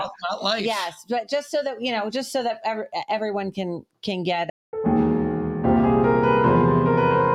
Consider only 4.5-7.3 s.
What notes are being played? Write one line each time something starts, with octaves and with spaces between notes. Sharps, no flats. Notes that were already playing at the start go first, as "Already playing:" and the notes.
A4
E1 D#2 D#3 G#4
C2 A#2 G3 C4 F4 G4
G#4
A#4
B4
E2 C3 F3 G#3 C5
A#4
B4
C5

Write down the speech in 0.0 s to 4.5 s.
Not, not life. Yes, but just so that you know, just so that ev- everyone can can get